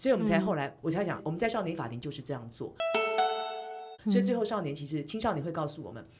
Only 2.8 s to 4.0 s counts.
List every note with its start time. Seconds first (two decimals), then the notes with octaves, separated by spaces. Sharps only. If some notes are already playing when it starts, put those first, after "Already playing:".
Already playing: E5
2.94 A4
3.18 F#5